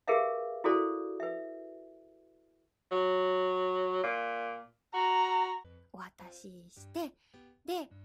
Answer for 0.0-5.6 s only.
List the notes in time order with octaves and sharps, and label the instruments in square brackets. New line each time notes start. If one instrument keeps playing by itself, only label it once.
[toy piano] G4 G#4 A#4 B4 E5 F5
E4 F#4 G#4 A4 C5 D5
B4 E5
[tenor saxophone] F#3
A#2
[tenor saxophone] F#4 [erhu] A#5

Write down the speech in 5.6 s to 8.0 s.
お渡しして、で、